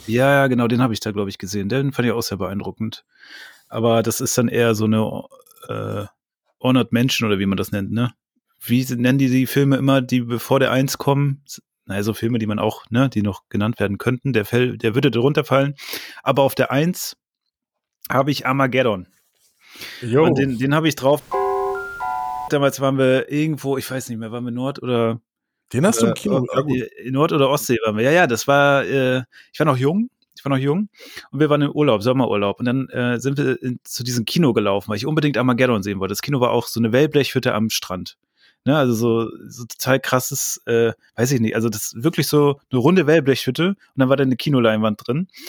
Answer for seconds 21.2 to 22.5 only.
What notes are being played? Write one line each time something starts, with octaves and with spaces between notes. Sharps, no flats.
G4 C5 F#5 G#5 B5 C6
F6
F#5 A5 B5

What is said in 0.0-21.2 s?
Ja, ja, genau, den habe ich da, glaube ich, gesehen. Den fand ich auch sehr beeindruckend. Aber das ist dann eher so eine äh, Honored Menschen oder wie man das nennt, ne? Wie nennen die die Filme immer, die bevor der Eins kommen? Naja, so Filme, die man auch, ne, die noch genannt werden könnten. Der, fäll, der würde darunter fallen. Aber auf der Eins habe ich Armageddon. Jo, Und den, den, den habe ich drauf.